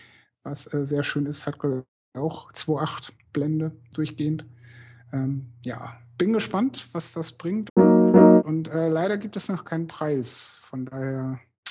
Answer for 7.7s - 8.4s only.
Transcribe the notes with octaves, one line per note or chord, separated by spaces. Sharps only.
F#3 A#3 D#4
F#3 A#3 D#4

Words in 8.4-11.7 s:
Und äh, leider gibt es noch keinen Preis. Von daher